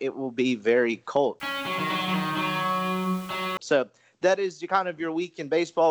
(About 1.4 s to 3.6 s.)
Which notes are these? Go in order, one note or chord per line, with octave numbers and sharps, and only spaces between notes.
C#4
F#3
D#3
F#3
F#3
D#3
F#3
F#3